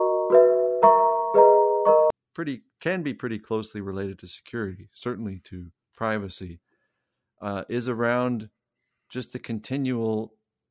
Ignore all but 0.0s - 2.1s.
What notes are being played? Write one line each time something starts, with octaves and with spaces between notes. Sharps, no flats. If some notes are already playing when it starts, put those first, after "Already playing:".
Already playing: F#4 A#4 D#5 A#5 C#6
F#4 B4 E5
A#4 E5 A#5 C#6
G#4 B4 D#5 A#5
A#4 D#5 A#5 C#6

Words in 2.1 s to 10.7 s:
pretty can be pretty closely related to security certainly to privacy uh, is around just the continual